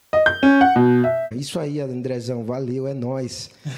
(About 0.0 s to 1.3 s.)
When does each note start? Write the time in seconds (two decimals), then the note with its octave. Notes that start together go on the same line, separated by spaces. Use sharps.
0.13 D#5
0.26 G6
0.43 C#4
0.61 F#5
0.76 B2
1.04 E5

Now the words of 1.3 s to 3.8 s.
Isso aí, Andrezão, valeu, é nós.